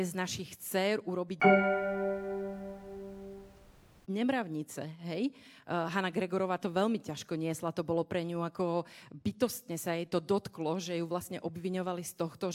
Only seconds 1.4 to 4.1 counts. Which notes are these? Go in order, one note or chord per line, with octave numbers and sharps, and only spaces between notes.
G3 F#5 F6 C#7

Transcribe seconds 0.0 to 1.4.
z našich dcer urobiť